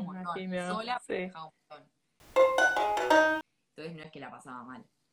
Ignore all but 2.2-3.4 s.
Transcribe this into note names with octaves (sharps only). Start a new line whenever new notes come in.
C5
F#5
G#3
B2
D#4